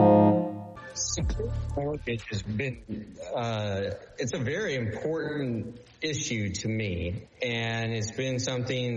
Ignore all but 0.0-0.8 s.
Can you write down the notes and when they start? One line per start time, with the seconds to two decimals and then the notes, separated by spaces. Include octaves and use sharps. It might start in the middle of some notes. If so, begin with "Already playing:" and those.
Already playing: G#2 F3